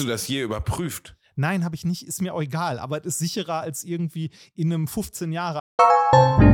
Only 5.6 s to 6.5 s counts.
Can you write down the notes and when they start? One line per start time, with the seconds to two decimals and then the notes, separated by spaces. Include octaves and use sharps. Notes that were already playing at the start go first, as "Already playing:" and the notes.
5.79 B4 F5 A#5 C#6 E6
5.90 G#5
6.13 C3 C5 A5
6.37 A1 G2 B2 G3 A3 D4